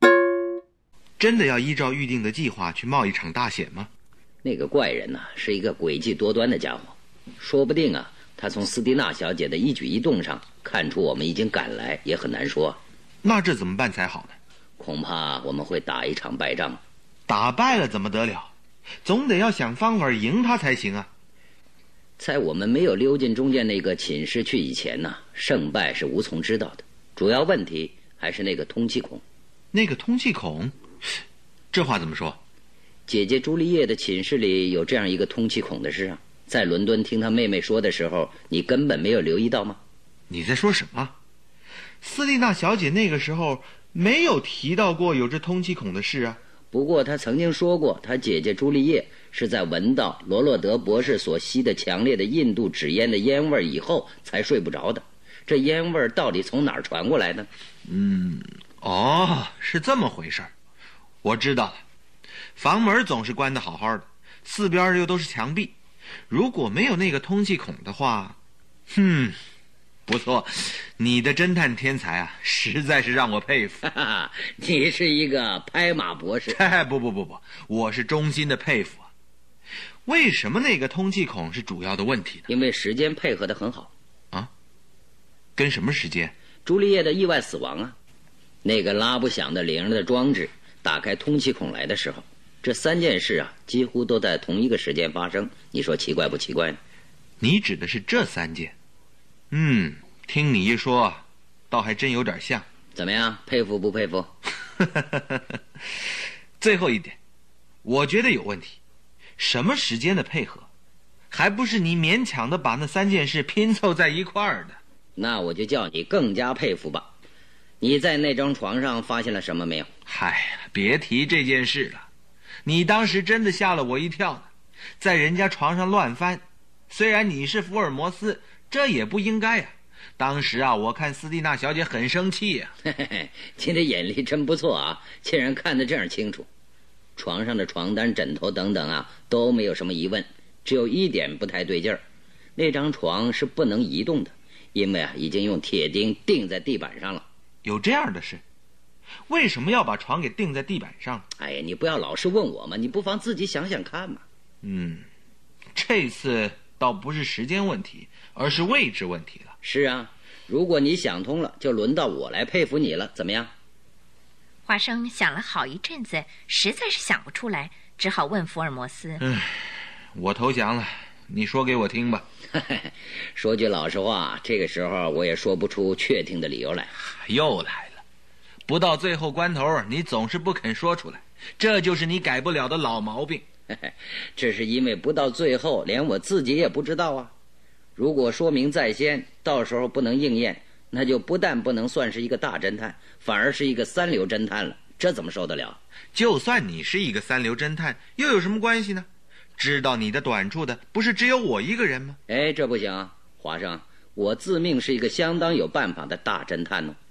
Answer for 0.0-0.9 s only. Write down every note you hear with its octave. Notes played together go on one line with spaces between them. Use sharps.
F4 C#5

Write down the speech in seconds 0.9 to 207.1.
真的要依照预定的计划去冒一场大险吗？那个怪人呐、是一个诡计多端的家伙，说不定啊，他从斯蒂娜小姐的一举一动上看出我们已经赶来，也很难说。那这怎么办才好呢？恐怕我们会打一场败仗。打败了怎么得了？总得要想方法赢他才行啊！在我们没有溜进中间那个寝室去以前呢，胜败是无从知道的。主要问题还是那个通气孔。那个通气孔，这话怎么说？姐姐朱丽叶的寝室里有这样一个通气孔的事啊，在伦敦听她妹妹说的时候，你根本没有留意到吗？你在说什么？斯蒂娜小姐那个时候没有提到过有这通气孔的事啊。不过他曾经说过，他姐姐朱丽叶是在闻到罗洛德博士所吸的强烈的印度纸烟的烟味儿以后才睡不着的。这烟味儿到底从哪儿传过来的？嗯哦，是这么回事儿，我知道了。房门总是关得好好的，四边又都是墙壁，如果没有那个通气孔的话，哼，不错，你的侦探天才啊，实在是让我佩服。哈哈，你是一个拍马博士。不不不不，我是衷心的佩服啊。为什么那个通气孔是主要的问题呢？因为时间配合的很好。啊跟什么时间？朱丽叶的意外死亡啊，那个拉不响的铃的装置打开通气孔来的时候，这三件事啊，几乎都在同一个时间发生。你说奇怪不奇怪呢？你指的是这三件？嗯，听你一说，倒还真有点像。怎么样，佩服不佩服？最后一点，我觉得有问题。什么时间的配合，还不是你勉强的把那三件事拼凑在一块儿的？那我就叫你更加佩服吧。你在那张床上发现了什么没有？嗨呀，别提这件事了。你当时真的吓了我一跳呢，在人家床上乱翻。虽然你是福尔摩斯，这也不应该呀、当时啊，我看斯蒂娜小姐很生气呀、嘿嘿嘿，你的眼力真不错啊，竟然看得这样清楚。床上的床单、枕头等等啊，都没有什么疑问，只有一点不太对劲儿，那张床是不能移动的，因为啊，已经用铁钉钉在地板上了。有这样的事，为什么要把床给钉在地板上？哎呀，你不要老是问我嘛，你不妨自己想想看嘛。嗯，这次倒不是时间问题，而是位置问题了。是啊，如果你想通了，就轮到我来佩服你了，怎么样？华生想了好一阵子，实在是想不出来，只好问福尔摩斯。我投降了，你说给我听吧。说句老实话，这个时候我也说不出确定的理由来。又来了，不到最后关头，你总是不肯说出来，这就是你改不了的老毛病。这是因为不到最后，连我自己也不知道啊。如果说明在先，到时候不能应验，那就不但不能算是一个大侦探，反而是一个三流侦探了。这怎么受得了？就算你是一个三流侦探，又有什么关系呢？知道你的短处的，不是只有我一个人吗？哎，这不行啊，华生，我自命是一个相当有办法的大侦探呢。